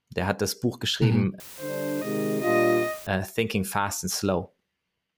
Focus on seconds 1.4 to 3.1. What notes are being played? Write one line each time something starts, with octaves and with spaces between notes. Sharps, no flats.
D3 G3 D4 C5
C3 D#3 G#3 D#4 D#5
A#2 G3 D4 F4 D#5